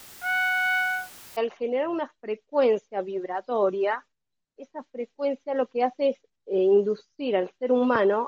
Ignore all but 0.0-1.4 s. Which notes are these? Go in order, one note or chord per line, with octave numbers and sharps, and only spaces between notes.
F#5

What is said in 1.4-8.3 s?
al generar una frecuencia vibratoria, esa frecuencia lo que hace es eh, inducir al ser humano,